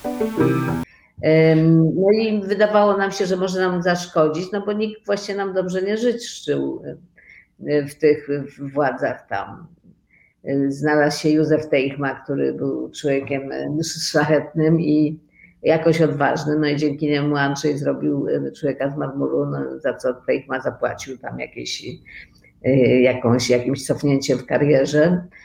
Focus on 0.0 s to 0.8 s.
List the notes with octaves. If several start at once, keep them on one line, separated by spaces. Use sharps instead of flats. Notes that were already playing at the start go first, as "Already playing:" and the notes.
B3 D4
A3
C3 D#3 E3 G3
E2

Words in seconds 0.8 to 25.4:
No i wydawało nam się, że może nam zaszkodzić, no bo nikt właśnie nam dobrze nie życzył e, w tych władzach tam. E, znalazł się Józef Teichma, który był człowiekiem e, szlachetnym i jakoś odważnym, no i dzięki niemu Andrzej zrobił człowieka z marmuru, no, za co Teichma zapłacił tam jakieś, jakąś, jakimś cofnięciem w karierze,